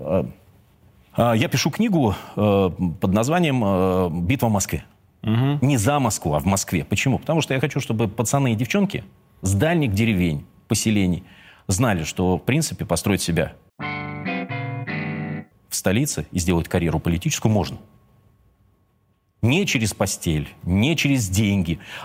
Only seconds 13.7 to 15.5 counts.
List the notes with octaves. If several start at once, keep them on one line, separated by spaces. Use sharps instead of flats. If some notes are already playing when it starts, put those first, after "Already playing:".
D2 G2 D4 A4 F#5 C6
F#3 G3 C4 D#4 B4 F5
A#2 C#3 B4 F5
G2 D3 D#3 G3 A3 B3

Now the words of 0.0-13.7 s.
Э, а, я пишу книгу под названием «Битва в Москве». Не за Москву, а в Москве. Почему? Потому что я хочу, чтобы пацаны и девчонки с дальних деревень, поселений– знали, что, в принципе, построить себя